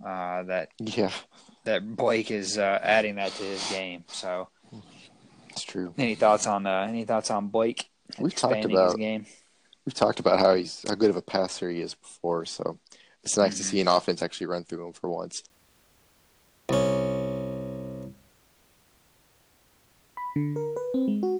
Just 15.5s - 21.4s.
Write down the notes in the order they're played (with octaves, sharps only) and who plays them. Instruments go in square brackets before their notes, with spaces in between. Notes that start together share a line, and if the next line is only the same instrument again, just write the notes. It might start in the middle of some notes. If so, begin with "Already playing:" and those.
[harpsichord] C2 C#4
[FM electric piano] B5
D3
A#4
B4
C4
G#3
F#4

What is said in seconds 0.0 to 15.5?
Uh, that Yeah, that Blake is uh, adding that to his game. So, it's true. any thoughts on uh, any thoughts on Blake? We've talked expanding his about game. we've talked about how he's how good of a passer he is before, so it's nice to see an offense actually run through him for once.